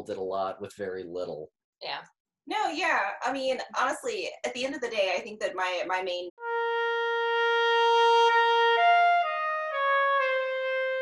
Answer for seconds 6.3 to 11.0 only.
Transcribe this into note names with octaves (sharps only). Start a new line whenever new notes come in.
A#4
A#4
F5
D#5
C#5
C5